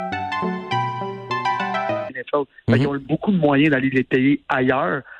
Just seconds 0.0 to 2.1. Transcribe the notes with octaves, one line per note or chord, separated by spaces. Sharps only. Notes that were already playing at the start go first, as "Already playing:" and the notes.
Already playing: F#3 E5 G5
G2 F#5 A5
A5 C6
F#3 A3
B2 G5 B5
G3
B2 A5 C6
G5 B5
G3 F#5 A5
E5 G5
A2 D#5